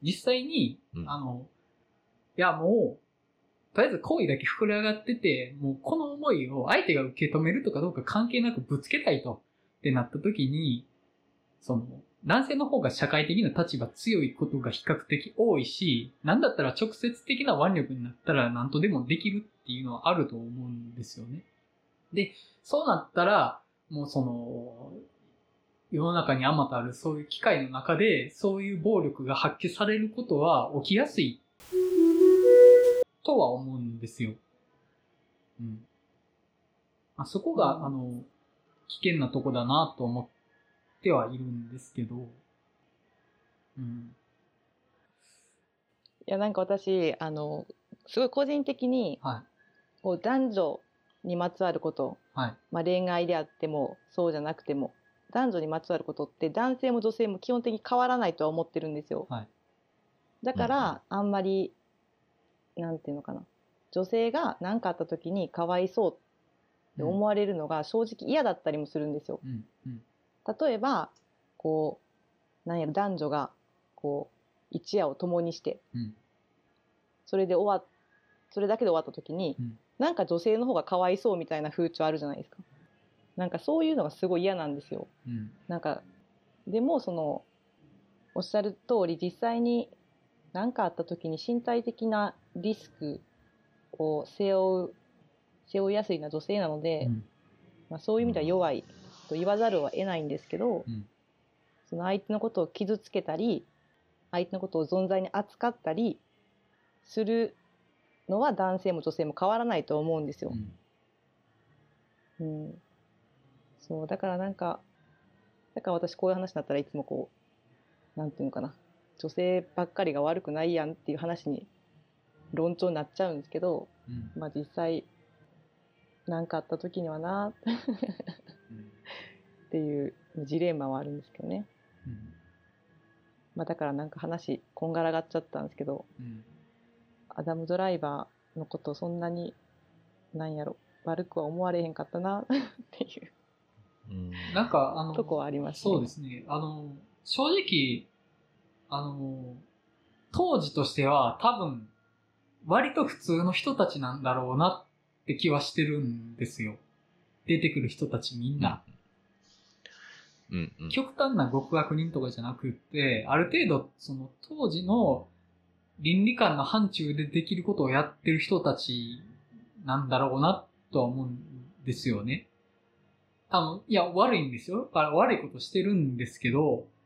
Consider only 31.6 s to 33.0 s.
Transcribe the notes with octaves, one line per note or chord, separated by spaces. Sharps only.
F#4
E4
F#4
B4
B4